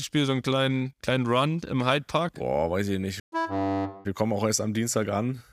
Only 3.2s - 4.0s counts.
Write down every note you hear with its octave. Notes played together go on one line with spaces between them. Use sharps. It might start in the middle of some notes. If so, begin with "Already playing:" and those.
E4
G2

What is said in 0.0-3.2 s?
Spiel so einen kleinen, kleinen Run im Hyde Park. Boah, weiß ich nicht.